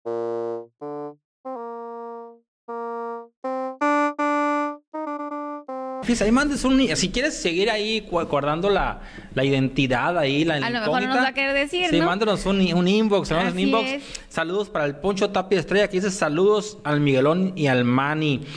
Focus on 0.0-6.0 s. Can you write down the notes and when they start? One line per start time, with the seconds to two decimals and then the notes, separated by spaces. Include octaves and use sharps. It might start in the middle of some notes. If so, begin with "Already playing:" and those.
0.06 A#2
0.81 D3
1.45 C4
1.57 A#3
2.69 A#3
3.44 C4
3.81 D4
4.19 D4
4.94 D#4
5.07 D4
5.19 D4
5.31 D4
5.69 C4